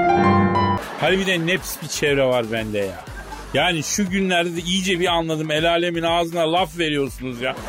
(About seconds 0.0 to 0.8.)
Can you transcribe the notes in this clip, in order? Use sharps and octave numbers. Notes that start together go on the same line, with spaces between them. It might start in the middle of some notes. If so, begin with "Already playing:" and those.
Already playing: F3 F5
G5
G2
C6
G2
B5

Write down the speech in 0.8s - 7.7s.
Harbiden ne pis bir çevre var bende ya. Yani şu günlerde de iyice bir anladım. El alemin ağzına laf veriyorsunuz ya.